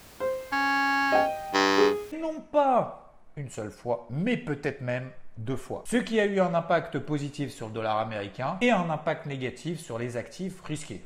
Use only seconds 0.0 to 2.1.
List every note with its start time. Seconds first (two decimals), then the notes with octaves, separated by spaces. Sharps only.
0.20 C5
0.52 C#4
1.12 D#5 G5
1.54 G2
1.78 G#4